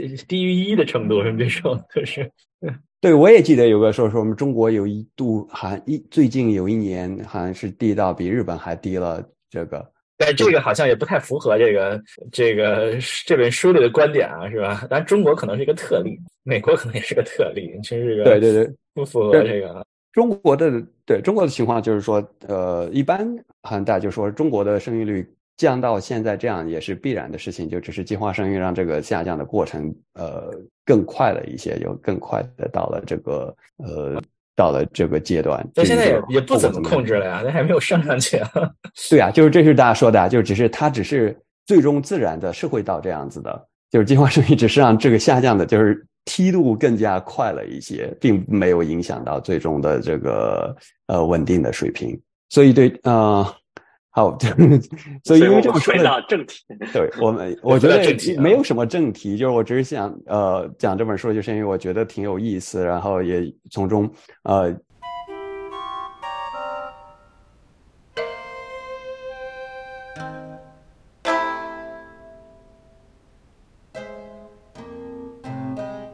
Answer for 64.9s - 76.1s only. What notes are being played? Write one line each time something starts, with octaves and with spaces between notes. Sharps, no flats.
F5 B5
E4 G4
F4 G4 C#6
C#5 D5 G5 A#5
C4 C#4 D5
A#3 A#4 C5 D#5 E5 C6
G5
D#3 C4
C3 A3 E4 G4
G#3 C5 E5
F2 A#3
A2 C3 C4
G3 G#3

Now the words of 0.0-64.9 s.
低于一的程度，这种就是。对，我也记得有个说说我们中国有一度还一最近有一年好像是低到比日本还低了这个，但这个好像也不太符合这个这个这本书里的观点啊，是吧？但中国可能是一个特例，美国可能也是个特例，真是对对对，不符合这个。中国的对中国的情况就是说，呃，一般好像大家就说中国的生育率。降到现在这样也是必然的事情，就只是计划生育让这个下降的过程呃更快了一些，就更快的到了这个呃到了这个阶段。但现在也也不怎么控制了呀，那还没有升上去啊。对啊，就是这是大家说的，啊就只是它只是最终自然的是会到这样子的，就是计划生育只是让这个下降的就是梯度更加快了一些，并没有影响到最终的这个呃稳定的水平。所以对啊。好，所以因为这么说到正题，对我们， 我觉得没有什么正题，就是我只是想呃讲这本书，就是因为我觉得挺有意思，然后也从中呃